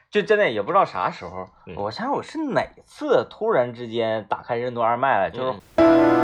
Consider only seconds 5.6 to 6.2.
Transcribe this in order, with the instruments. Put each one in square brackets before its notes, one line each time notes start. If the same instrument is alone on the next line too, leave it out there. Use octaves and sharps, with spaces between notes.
[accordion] B2 B3 D4 F4 [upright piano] E4